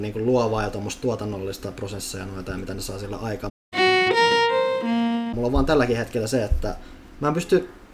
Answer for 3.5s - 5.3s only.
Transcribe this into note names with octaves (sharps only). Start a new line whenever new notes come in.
F#4
A#4
C5
A#3